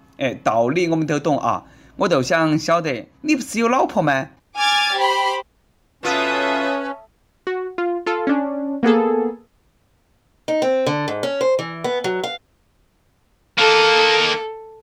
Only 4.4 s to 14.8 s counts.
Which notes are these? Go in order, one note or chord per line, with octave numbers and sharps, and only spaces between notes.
G#5 D6 F6 G#6 A6
G4 C5 B5
B2 C#4 F4 A4 B4 E5 D#6
F#4
F4
F4 A4
C#4 D4
A#3 B3 G#4 A4
D#4
C4
D3
G#2
C#4
C5
E3
B3
F#3
F5
D#3 A#3 A4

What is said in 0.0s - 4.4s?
哎，道理我们都懂啊，我就想晓得，你不是有老婆吗？